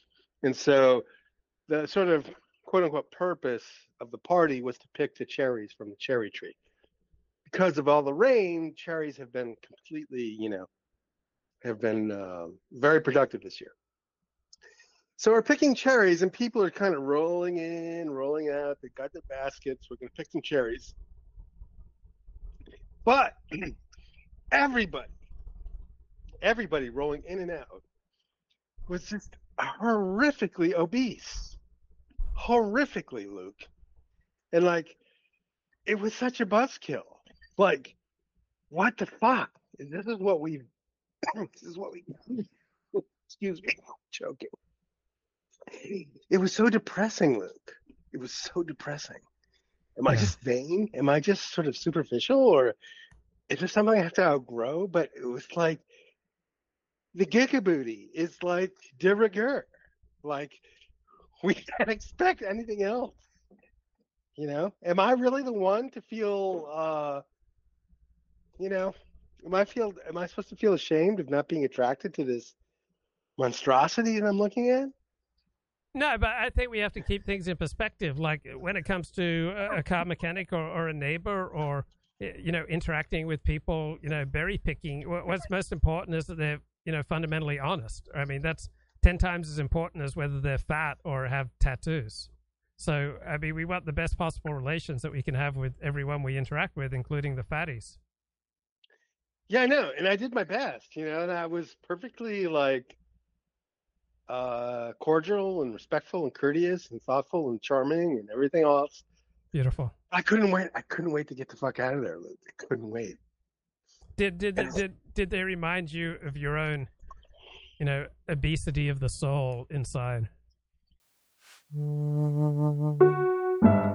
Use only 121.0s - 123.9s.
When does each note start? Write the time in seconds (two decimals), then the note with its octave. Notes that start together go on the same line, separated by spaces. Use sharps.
121.71 D3
123.00 F#4
123.62 G1 G#2 E5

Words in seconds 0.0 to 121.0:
And so the sort of quote unquote purpose of the party was to pick the cherries from the cherry tree. Because of all the rain, cherries have been completely, you know, have been uh, very productive this year. So we're picking cherries, and people are kind of rolling in, rolling out. They got their baskets. We're going to pick some cherries. But everybody, everybody rolling in and out was just horrifically obese. Horrifically, Luke. And like, it was such a buzzkill. Like, what the fuck? This is what we. this is what we. Excuse me, choking. It was so depressing, Luke. It was so depressing. Am I just vain? Am I just sort of superficial, or is there something I have to outgrow? But it was like the gigabooty is like de rigueur. Like we can't expect anything else. You know, am I really the one to feel, uh, you know, Am I feel? Am I supposed to feel ashamed of not being attracted to this monstrosity that I'm looking at? No, but I think we have to keep things in perspective. Like when it comes to a, a car mechanic or, or a neighbor or you know interacting with people, you know berry picking. What's most important is that they're you know fundamentally honest. I mean that's ten times as important as whether they're fat or have tattoos. So I mean we want the best possible relations that we can have with everyone we interact with, including the fatties. Yeah, I know, and I did my best, you know, and I was perfectly like uh, cordial and respectful and courteous and thoughtful and charming and everything else. Beautiful. I couldn't wait. I couldn't wait to get the fuck out of there. Luke. I couldn't wait. Did did did did, did they remind you of your own, you know, obesity of the soul inside?